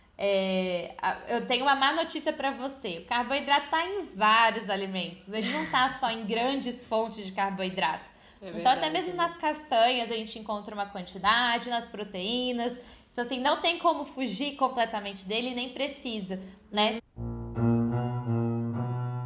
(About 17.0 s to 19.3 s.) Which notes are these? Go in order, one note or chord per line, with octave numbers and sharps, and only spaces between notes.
A#1
A#2
B2
A#2
B2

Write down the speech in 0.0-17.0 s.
é, eu tenho uma má notícia para você. O carboidrato está em vários alimentos. Ele não está só em grandes fontes de carboidrato. É então, até mesmo é nas castanhas a gente encontra uma quantidade, nas proteínas. Então, assim, não tem como fugir completamente dele, nem precisa, né?